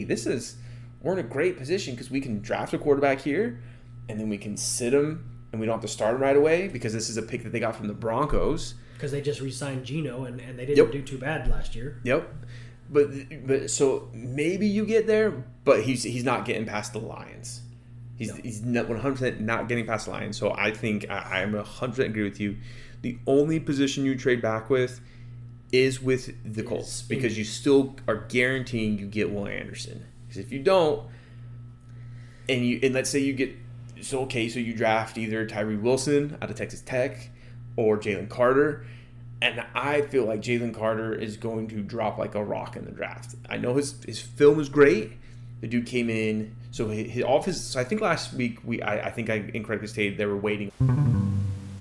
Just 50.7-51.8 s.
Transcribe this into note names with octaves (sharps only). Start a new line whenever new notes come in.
C3
B2
D3
A#2
G2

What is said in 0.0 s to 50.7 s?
this is we're in a great position because we can draft a quarterback here, and then we can sit him, and we don't have to start him right away because this is a pick that they got from the Broncos. because they just re-signed Gino and, and they didn't Yep. do too bad last year. Yep. But but so maybe you get there, but he's he's not getting past the Lions. He's No. he's not one hundred percent not getting past the Lions. So I think I, I'm hundred percent agree with you. The only position you trade back with is with the Colts because you still are guaranteeing you get Will Anderson. Because if you don't, and you and let's say you get so okay, so you draft either Tyree Wilson out of Texas Tech or Jalen Carter. And I feel like Jalen Carter is going to drop like a rock in the draft. I know his his film is great. The dude came in, so his, his off his. So I think last week we I, I think I incorrectly stated they were waiting